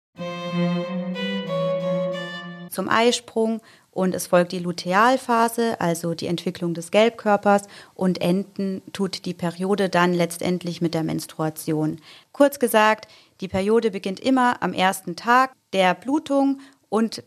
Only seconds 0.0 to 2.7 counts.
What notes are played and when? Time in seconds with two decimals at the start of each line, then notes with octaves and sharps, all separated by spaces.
0.18 F3 C5
0.51 F3
0.83 F#3
1.15 G3 B4
1.47 E3 C#5
1.80 F3 C#5
2.13 F3 D5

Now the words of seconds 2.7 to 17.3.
zum Eisprung und es folgt die Lutealphase, also die Entwicklung des Gelbkörpers und enden tut die Periode dann letztendlich mit der Menstruation. Kurz gesagt, die Periode beginnt immer am ersten Tag der Blutung und